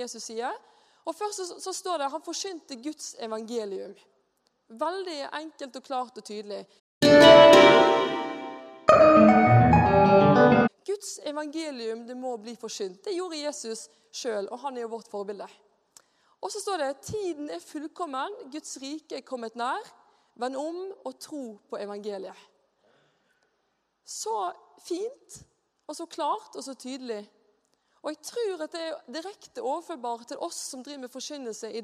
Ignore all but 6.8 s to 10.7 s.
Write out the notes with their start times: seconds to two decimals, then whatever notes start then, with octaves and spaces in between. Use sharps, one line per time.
7.02 D4 A4
7.21 E4 E5 F#5
7.53 C4 G4 A#4
8.89 D#5
9.01 D#4
9.17 A3
9.29 F#5
9.47 A#2
9.61 E2
9.73 G#5
9.86 G3
10.06 G3
10.21 D3
10.36 B3
10.52 A#3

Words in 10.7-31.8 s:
Guds evangelium det må bli forsynt. Det gjorde Jesus sjøl, og han er jo vårt forbilde. Og så står det tiden er fullkommen, Guds rike er kommet nær. Vend om og tro på evangeliet. Så fint, og så klart og så tydelig. Og jeg tror at det er direkte overførbart til oss som driver med forkynnelse i